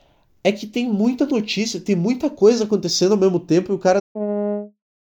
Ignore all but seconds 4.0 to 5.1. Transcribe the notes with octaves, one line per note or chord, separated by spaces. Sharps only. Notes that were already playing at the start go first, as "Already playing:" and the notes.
G#3